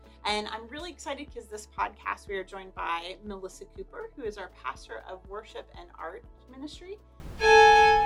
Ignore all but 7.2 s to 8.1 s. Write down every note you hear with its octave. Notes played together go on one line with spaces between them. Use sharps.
A4 G#5